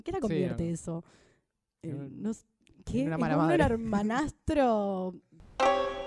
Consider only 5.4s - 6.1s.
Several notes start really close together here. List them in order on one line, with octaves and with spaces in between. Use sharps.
C4 G4 C#5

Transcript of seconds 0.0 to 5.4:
qué la convierte no. eso? Eh, En- no s- ¿Qué? una un hermanastro